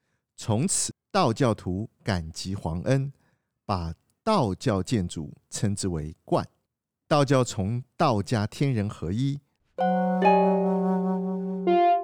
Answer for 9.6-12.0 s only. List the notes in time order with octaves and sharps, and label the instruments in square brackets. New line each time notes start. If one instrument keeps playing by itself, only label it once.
[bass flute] F#3 [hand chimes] C5 F#5
[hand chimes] G4 [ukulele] D5 D#5 G#5
[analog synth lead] F4